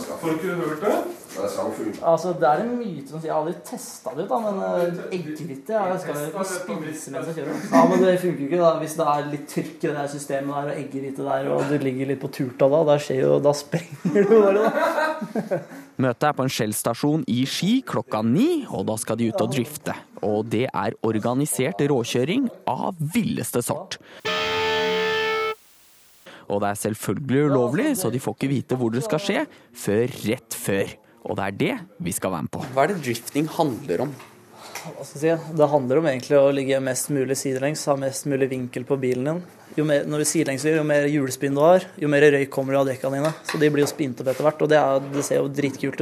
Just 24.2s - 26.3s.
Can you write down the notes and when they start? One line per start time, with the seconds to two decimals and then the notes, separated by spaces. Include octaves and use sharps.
24.25 A4 D#5